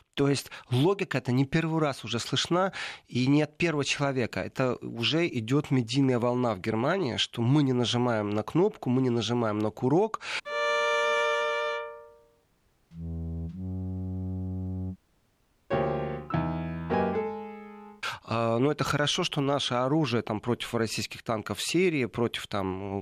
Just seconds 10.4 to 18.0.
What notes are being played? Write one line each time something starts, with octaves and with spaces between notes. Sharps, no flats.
A#4 D5
E2
F#2
D2 F3 A#3 G4 C#5
E2 D#4 E6
F#2 A#3 G4 B4 D#5 G#5
G#3 G#4 A4